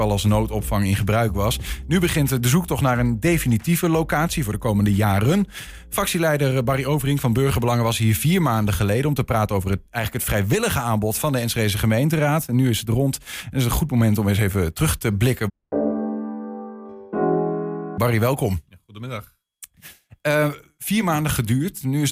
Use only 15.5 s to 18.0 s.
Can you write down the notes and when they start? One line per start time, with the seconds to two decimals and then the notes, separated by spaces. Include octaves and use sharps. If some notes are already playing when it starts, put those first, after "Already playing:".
15.72 A3 D4 G4 B4 D5
17.13 E3 G#3 C#4 F#4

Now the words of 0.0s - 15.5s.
al als noodopvang in gebruik was. Nu begint de zoektocht naar een definitieve locatie voor de komende jaren. Fractieleider Barry Overing van Burgerbelangen was hier vier maanden geleden om te praten over het, eigenlijk het vrijwillige aanbod van de Enschedeze gemeenteraad. En nu is het rond. En het is een goed moment om eens even terug te blikken.